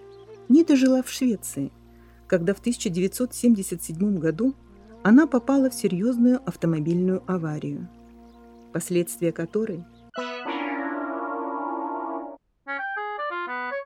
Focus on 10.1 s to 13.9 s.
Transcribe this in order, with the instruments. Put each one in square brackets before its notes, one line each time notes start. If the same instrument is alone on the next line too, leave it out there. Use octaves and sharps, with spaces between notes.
[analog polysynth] B3 E5 F#6
C#4 D4 E4 F4 A#4
[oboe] C#4
G5
G#4
D5
F4
B3
C#5